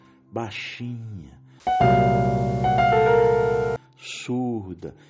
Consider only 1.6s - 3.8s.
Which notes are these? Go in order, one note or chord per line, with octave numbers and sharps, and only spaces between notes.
F#5
C2 A#2 F#3 F5
F#5
F5
A4
A#4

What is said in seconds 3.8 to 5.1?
surda,